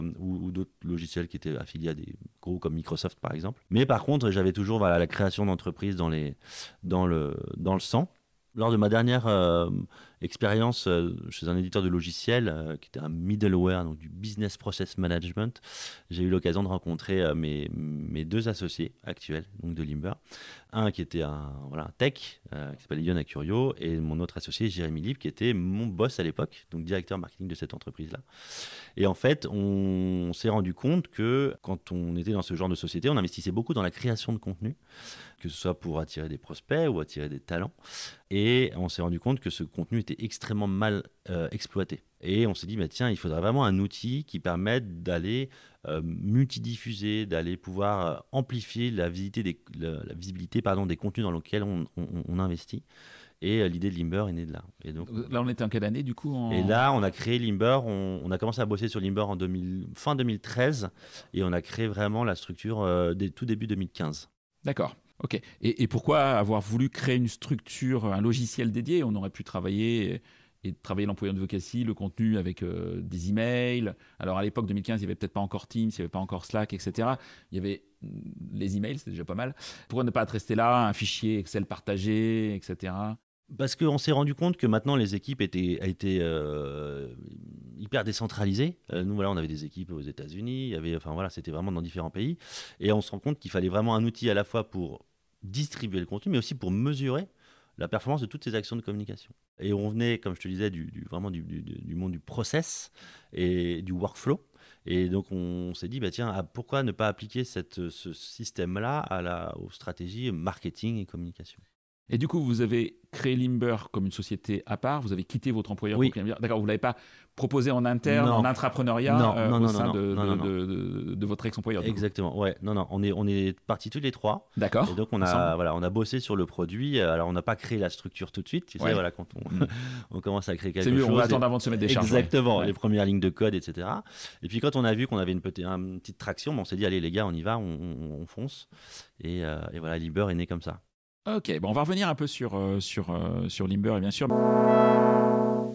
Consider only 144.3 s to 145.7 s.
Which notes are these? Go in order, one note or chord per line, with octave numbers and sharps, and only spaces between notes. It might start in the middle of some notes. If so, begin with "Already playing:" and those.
Already playing: B2 A3
E5